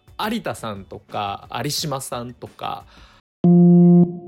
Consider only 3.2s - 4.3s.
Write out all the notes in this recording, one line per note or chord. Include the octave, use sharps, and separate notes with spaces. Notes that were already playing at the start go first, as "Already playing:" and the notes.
F3